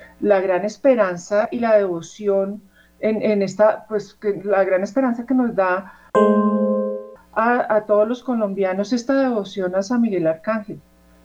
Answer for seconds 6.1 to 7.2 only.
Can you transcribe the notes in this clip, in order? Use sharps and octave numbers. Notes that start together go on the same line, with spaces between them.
G#3 A3 C5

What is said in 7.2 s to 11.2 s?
a, todos los colombianos esta devoción a San Miguel Arcángel.